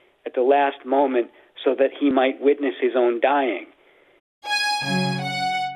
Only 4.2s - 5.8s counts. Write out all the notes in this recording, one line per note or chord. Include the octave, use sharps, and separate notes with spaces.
G#5
C#3 F#3 G#5
F#5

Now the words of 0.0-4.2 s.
at the last moment so that he might witness his own dying.